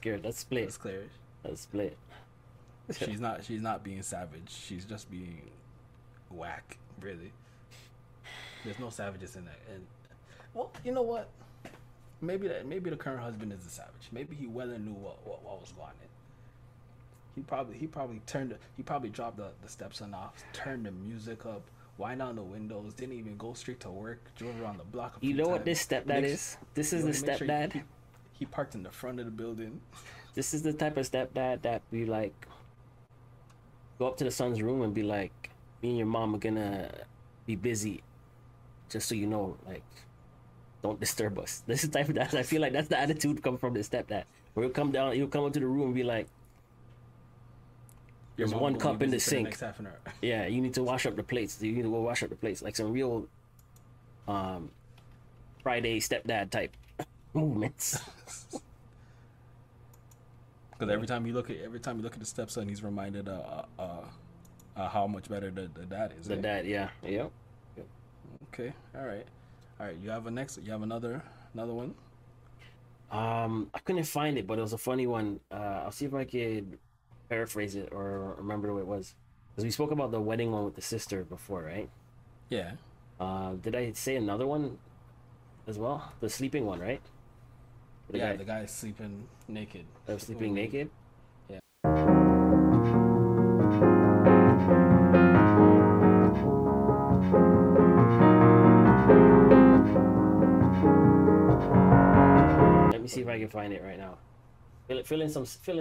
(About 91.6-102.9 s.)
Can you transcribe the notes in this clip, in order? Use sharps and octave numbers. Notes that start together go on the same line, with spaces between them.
D#2
D#3 F#3 C4
D#2
D#3 F#3 C4
A#2
F#3 A#3
A#2
F#3 A#3
G#2
F#3 C4 F4 G#4
G#2
F#3 C4 F4 G#4
F#2
F3 C4 F4
F#2
F3 C4 F4
G#2
F#3 A#3 D#4 G#4
G#2
F#3 A#3 D#4 G#4
C#2
C#3 G#3
C#2
C#3 G#3
F#2
F3 G#3 C4
F#2
F3 G#3 C4
A#2
F#3 A#3 D#4
A#2
F#3 A#3 D#4
C2
C3 F3 G#3 C4
C2
C3 F3 G#3 C4
G#2
F#3 C4
G#2
F#3 C4
F#2
D#3 G#3 C#4
F#2
D#3 G#3 C#4
F#1
F#2 C#3
F#1
F#2 C#3
D#2
C#3 F3 G#3